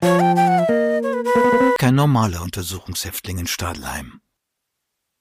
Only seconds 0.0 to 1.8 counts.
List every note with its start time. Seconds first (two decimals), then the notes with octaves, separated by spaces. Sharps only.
0.02 F3 C#5
0.20 G5
0.36 G5
0.47 F#5
0.59 E5
0.69 A#3 D#5
1.03 C#5
1.13 B4
1.25 B4
1.35 A#3
1.44 B3
1.53 A#3
1.60 C4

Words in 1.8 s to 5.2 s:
kein normaler Untersuchungshäftling in Stadelheim.